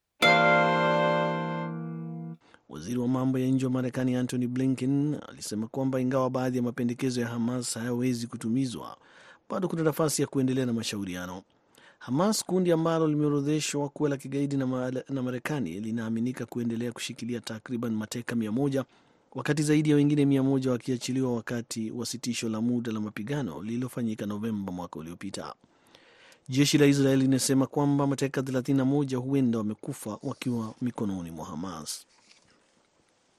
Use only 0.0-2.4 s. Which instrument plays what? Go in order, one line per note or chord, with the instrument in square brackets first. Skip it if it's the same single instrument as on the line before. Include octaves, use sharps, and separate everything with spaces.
[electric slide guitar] E3 A#3 [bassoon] G3 [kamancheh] D4 C5 [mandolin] F5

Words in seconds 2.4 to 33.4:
Waziri wa mambo ya nje wa Marekani Antony Blinken alisema kwamba ingawa baadhi ya mapendekezo ya Hamas hayawezi kutumizwa, bado kuna nafasi ya kuendelea na mashauriano. Hamas, kundi ambalo limeorodheshwa kuwa la kigaidi na, Marekani, linaaminika kuendelea kushikilia takriban mateka mia moja wakati zaidi ya wengine mia moja wakiachiliwa wakati wa sitisho la muda la mapigano lililofanyika Novemba mwaka uliopita. Jeshi la Israeli linasema kwamba mateka 31 huenda wamekufa wakiwa mikononi mwa Hamas.